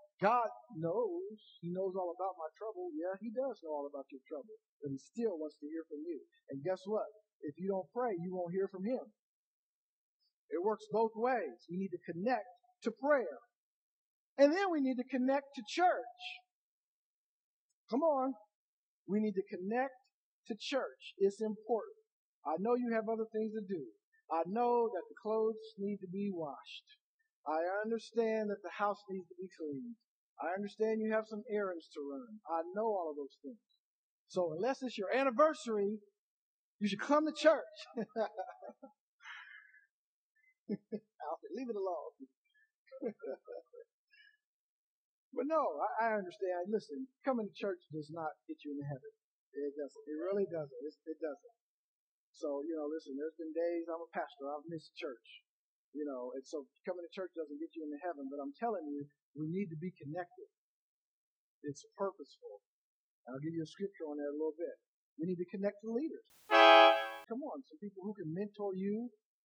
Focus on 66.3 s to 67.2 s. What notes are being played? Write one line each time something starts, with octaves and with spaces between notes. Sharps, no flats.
E4 G#4 C#5 E5 G5